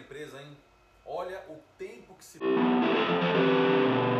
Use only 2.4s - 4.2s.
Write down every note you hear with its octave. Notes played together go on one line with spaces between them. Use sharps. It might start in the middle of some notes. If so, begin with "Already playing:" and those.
Already playing: E4 G4
B3
A3 E4 G4
F4 A4
F3
A4 C5
C4 G4 B4
D3
B2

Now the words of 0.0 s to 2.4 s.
empresa, hein? Olha o tempo que se